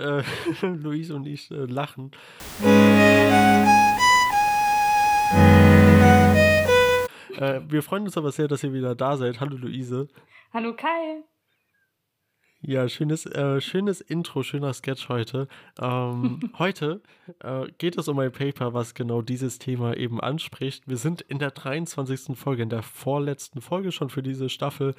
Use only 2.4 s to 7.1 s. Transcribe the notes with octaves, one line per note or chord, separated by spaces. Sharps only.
G#2 G#3 C#4 B4
D#5
F#5
G#5
B5
G#5
F#2 D#3 G#3 B3
F#5
D#5
B4